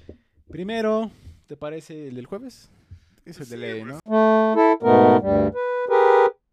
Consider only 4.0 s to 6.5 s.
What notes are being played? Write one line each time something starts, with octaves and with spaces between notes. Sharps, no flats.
A3
E4 A4
G#2 B2 A3 B3 A#4
D2 G2 G3
B4
G4 G#4 A#4 B4